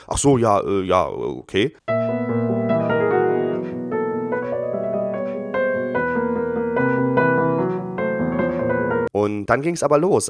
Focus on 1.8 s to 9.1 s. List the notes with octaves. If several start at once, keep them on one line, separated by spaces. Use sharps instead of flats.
A#2 E5
B3
A#2
G3
E3 E5
D#5
E3 A#4
G#4
E3 F#4
B3
F#3
B2
A#3 A4
B2
B3 B4
C#5
B2 D5
D#5
G3 E5
E5
G3 D#5
B3 C#5
G#3
B3 C5
B2
E2 B4
A#3
A#3
A#3
C3 B4
C3
E3 B4
E3
F#3
F#3
A3 C5
E2
C#5
F3 C5
C#5
A#2 C5
B4
G#3
A#4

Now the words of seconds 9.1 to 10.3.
Und dann ging es aber los.